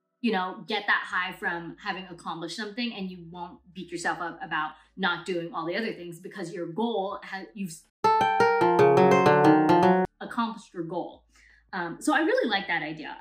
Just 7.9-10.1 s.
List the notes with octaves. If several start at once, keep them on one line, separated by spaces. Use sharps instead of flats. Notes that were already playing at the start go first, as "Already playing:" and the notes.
A4
G5
A#4
F3
C#3
F#3
C5
D3
D#3
F3
F#3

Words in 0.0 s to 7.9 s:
you know, get that high from having accomplished something and you won't beat yourself up about not doing all the other things because your goal has, you've